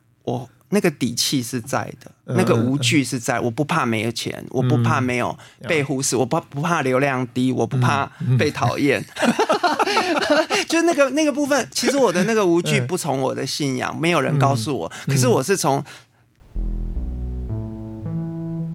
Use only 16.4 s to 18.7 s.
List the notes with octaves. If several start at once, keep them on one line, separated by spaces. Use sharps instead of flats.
E1
B1
A2
E3